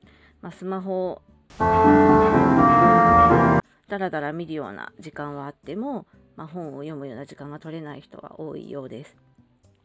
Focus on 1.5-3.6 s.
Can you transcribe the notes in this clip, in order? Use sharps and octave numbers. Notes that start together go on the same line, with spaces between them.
F2 A3
D3 G3 D4
D2
C3 F3 C4 E4
D3 A#3
F3 A3
E2
C3 E3 A#3 F4